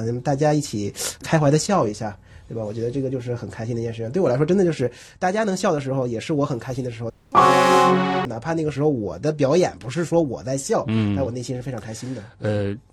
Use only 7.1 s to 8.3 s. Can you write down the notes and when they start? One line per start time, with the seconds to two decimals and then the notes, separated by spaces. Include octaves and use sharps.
7.35 C#3 F#3 C4 C#4 F#4 C#6 D6